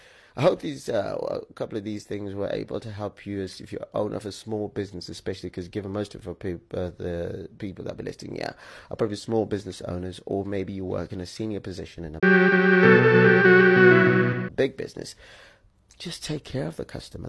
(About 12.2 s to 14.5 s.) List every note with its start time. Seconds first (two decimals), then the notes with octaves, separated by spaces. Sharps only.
12.23 F#3 G4
12.52 F#3
12.83 B2 A4
13.03 A4
13.14 F#3
13.24 G4
13.45 F#3 F#4
13.60 G4
13.76 B2 F#4
13.90 E4
14.06 B2